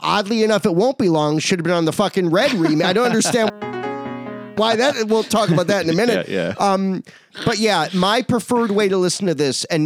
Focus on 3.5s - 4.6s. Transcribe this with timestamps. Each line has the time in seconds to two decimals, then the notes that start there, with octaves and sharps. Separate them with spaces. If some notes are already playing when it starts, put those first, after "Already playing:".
Already playing: G#3
3.62 B2 G#4
3.73 F#4
3.83 C#4 G#4
4.05 B2
4.26 G#3